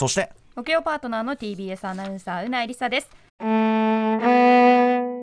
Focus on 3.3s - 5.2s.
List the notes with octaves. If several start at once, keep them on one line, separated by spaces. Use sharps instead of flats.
A3
B3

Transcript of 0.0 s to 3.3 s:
そして木曜パートナーの TBS アナウンサーうないりさです